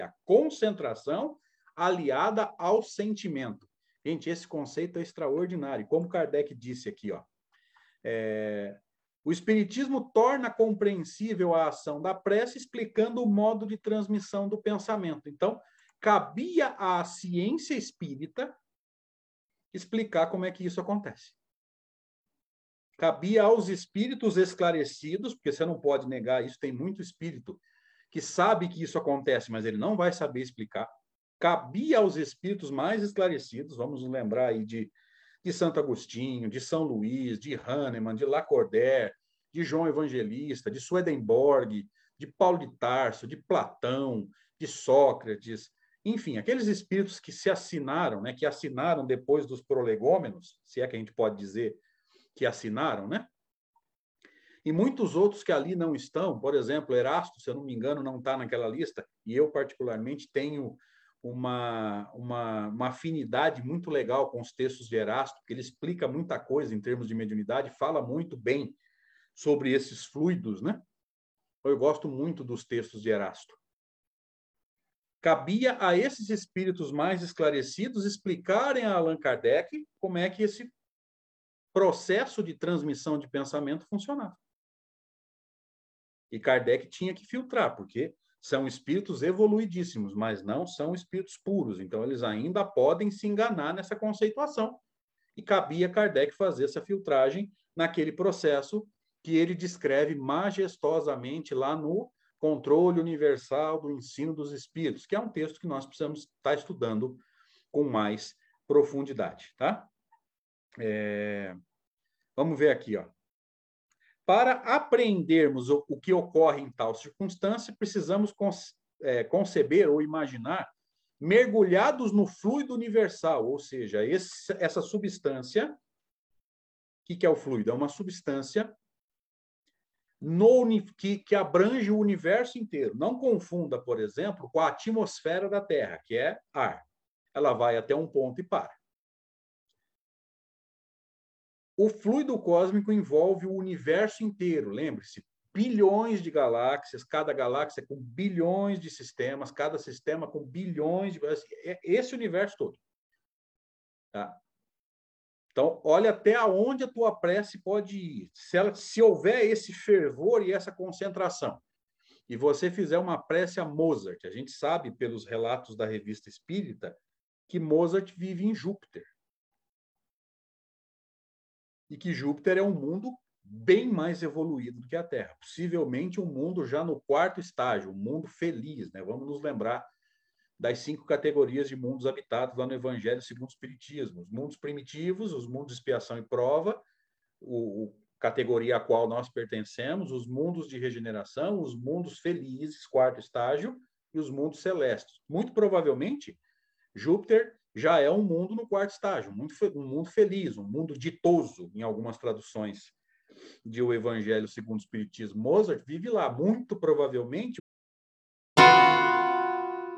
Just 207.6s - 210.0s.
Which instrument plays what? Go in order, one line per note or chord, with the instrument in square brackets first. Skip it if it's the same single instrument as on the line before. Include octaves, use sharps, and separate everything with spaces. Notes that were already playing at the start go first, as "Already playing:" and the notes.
[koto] B3 F4 F#4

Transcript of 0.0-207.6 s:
É a concentração aliada ao sentimento. Gente, esse conceito é extraordinário. Como Kardec disse aqui, ó, é, o Espiritismo torna compreensível a ação da prece, explicando o modo de transmissão do pensamento. Então, cabia à ciência espírita explicar como é que isso acontece. Cabia aos espíritos esclarecidos, porque você não pode negar isso, tem muito espírito que sabe que isso acontece, mas ele não vai saber explicar. Cabia aos espíritos mais esclarecidos, vamos lembrar aí de de Santo Agostinho, de São Luís, de Hahnemann, de Lacordaire, de João Evangelista, de Swedenborg, de Paulo de Tarso, de Platão, de Sócrates, enfim, aqueles espíritos que se assinaram, né, que assinaram depois dos prolegômenos, se é que a gente pode dizer que assinaram, né? E muitos outros que ali não estão, por exemplo, Erasto, se eu não me engano, não está naquela lista, e eu particularmente tenho uma, uma, uma, afinidade muito legal com os textos de Erasto, porque ele explica muita coisa em termos de mediunidade, fala muito bem sobre esses fluidos, né? Eu gosto muito dos textos de Erasto. Cabia a esses espíritos mais esclarecidos explicarem a Allan Kardec como é que esse processo de transmissão de pensamento funcionava. E Kardec tinha que filtrar, porque são espíritos evoluidíssimos, mas não são espíritos puros. Então, eles ainda podem se enganar nessa conceituação. E cabia Kardec fazer essa filtragem naquele processo que ele descreve majestosamente lá no Controle Universal do Ensino dos Espíritos, que é um texto que nós precisamos estar estudando com mais profundidade, tá? É... Vamos ver aqui, ó. Para aprendermos o, o que ocorre em tal circunstância, precisamos é, conceber ou imaginar mergulhados no fluido universal, ou seja, esse, essa substância. O que, que é o fluido? É uma substância no, que, que abrange o universo inteiro. Não confunda, por exemplo, com a atmosfera da Terra, que é ar. Ela vai até um ponto e para. O fluido cósmico envolve o universo inteiro, lembre-se, bilhões de galáxias, cada galáxia com bilhões de sistemas, cada sistema com bilhões de. É esse universo todo. Tá? Então, olha até onde a tua prece pode ir. Se, ela, se houver esse fervor e essa concentração, e você fizer uma prece a Mozart, a gente sabe pelos relatos da revista Espírita que Mozart vive em Júpiter. E que Júpiter é um mundo bem mais evoluído do que a Terra. Possivelmente um mundo já no quarto estágio, um mundo feliz. Né? Vamos nos lembrar das cinco categorias de mundos habitados lá no Evangelho segundo o Espiritismo. Os mundos primitivos, os mundos de expiação e prova, o, o categoria a qual nós pertencemos, os mundos de regeneração, os mundos felizes, quarto estágio, e os mundos celestes. Muito provavelmente, Júpiter já é um mundo no quarto estágio, um mundo feliz, um mundo ditoso, em algumas traduções de O Evangelho segundo o Espiritismo. Mozart vive lá, muito provavelmente